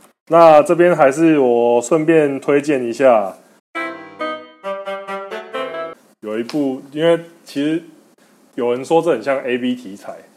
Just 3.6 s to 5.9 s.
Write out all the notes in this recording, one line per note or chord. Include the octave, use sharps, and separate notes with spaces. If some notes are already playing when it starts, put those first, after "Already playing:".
G2 D#3 C4 E4
B3 D#4
G3
G3
G3
F#3 A3
F#2 E3 A3 C4
E4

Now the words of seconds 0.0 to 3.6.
那这边还是我顺便推荐一下，